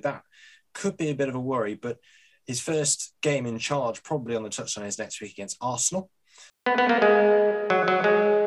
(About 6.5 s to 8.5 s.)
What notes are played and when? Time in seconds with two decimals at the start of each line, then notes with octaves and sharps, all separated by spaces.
6.66 B3
6.78 B3
6.89 A#3
7.02 G#3
7.70 F#3
7.88 F#3
8.04 G#3